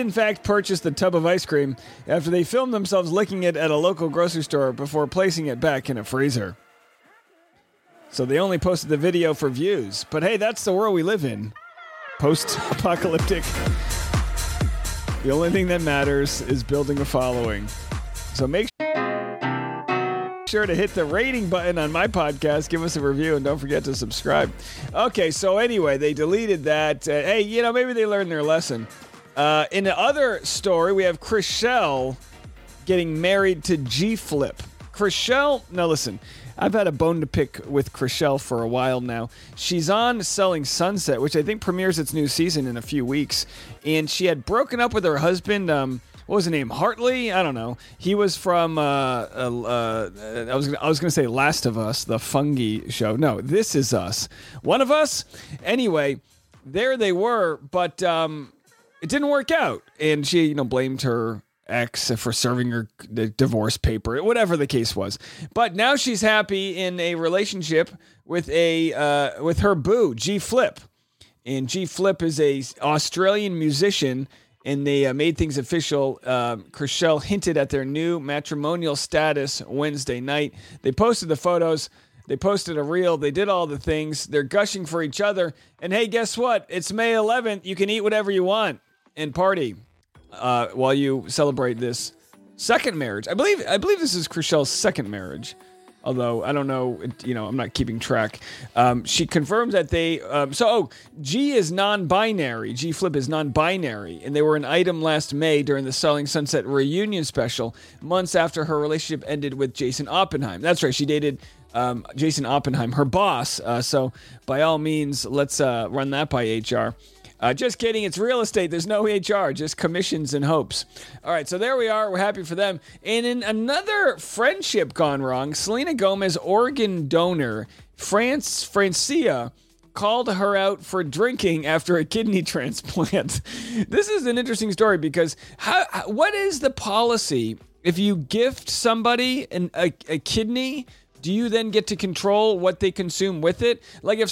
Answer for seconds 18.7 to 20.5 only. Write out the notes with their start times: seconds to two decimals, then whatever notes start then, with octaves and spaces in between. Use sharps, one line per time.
18.80 D#4
18.95 B2 G#3 C4 F4
19.41 C3 E3 G3 A#3 D4
19.88 C3 D#3 F#3 B3 F#4